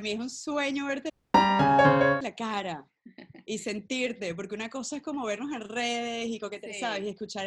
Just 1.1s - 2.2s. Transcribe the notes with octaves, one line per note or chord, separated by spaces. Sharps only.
G3 A#5
C#3 G#5
C#5
C#3 C5
C#5